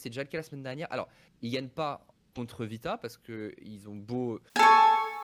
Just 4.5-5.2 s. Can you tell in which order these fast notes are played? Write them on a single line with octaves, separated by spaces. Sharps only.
G#5 A4 C#6